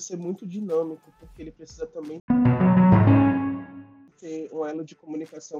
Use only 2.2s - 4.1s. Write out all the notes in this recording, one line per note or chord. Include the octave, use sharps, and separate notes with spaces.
B3
B2
F#3
F#3
G#2
C#4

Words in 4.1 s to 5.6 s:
ter um elo de comunicação